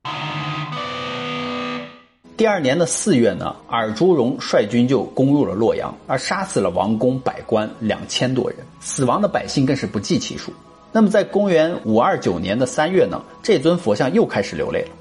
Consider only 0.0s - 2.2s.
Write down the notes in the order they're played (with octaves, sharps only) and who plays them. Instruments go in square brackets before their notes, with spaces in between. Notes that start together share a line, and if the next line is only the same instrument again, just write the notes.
[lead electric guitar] D3 D#3
B3 D5